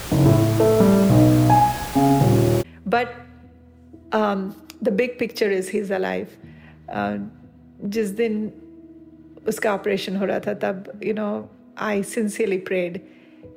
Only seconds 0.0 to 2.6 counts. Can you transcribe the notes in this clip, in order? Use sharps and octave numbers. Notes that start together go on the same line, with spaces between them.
F#1
A2
A3
G3
B1
G#5
C#3
D#1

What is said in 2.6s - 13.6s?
but um, the big picture is he's alive uh, जिस दिन उसका operation हो रहा था तब you no I sincerely prayed